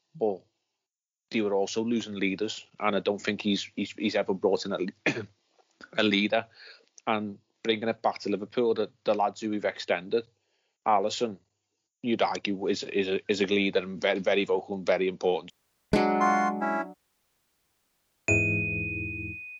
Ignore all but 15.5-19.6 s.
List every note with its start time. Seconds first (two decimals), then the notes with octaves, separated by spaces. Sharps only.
15.93 F#3 G#3 D4
16.20 F4 F#4 C6
16.61 C#4 E4
18.28 E2 G#2 E3 D#7